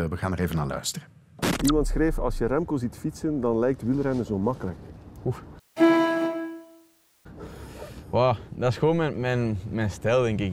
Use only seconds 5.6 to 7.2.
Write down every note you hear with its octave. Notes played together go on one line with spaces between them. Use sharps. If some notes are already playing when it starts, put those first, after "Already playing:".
E4